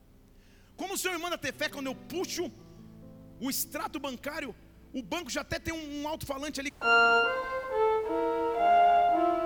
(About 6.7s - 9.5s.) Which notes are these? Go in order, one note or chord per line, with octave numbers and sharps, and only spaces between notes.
A#3 F6
C5
A4
E4 A#4
G#3 F5
E4 F4